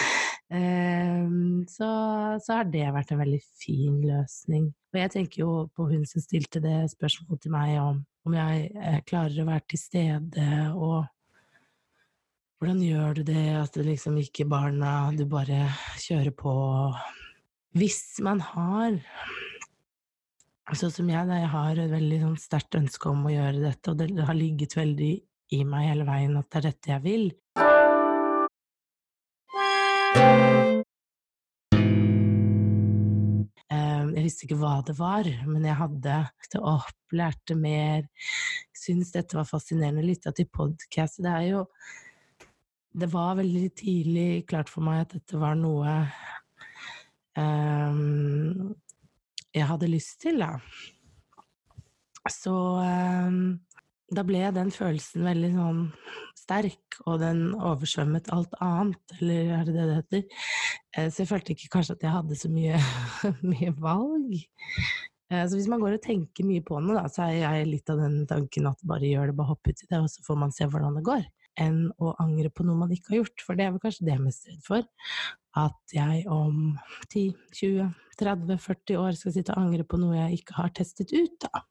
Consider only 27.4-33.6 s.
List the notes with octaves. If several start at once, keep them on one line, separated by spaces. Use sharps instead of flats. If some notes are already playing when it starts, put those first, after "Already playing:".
D4 E4 G4 A4
G4 C6 G#6
C3 A3 B3 C#4 C5
G#2 B2 E3